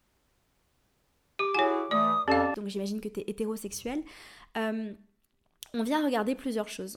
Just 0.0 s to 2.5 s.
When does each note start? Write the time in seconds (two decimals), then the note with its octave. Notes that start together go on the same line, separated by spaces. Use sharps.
1.39 G4 D6
1.54 E4 F#4 G#4 C#5 G#5
1.91 E3 A3 D5 D#6
2.28 F2 C#4 G4 A4 D5 F5 A5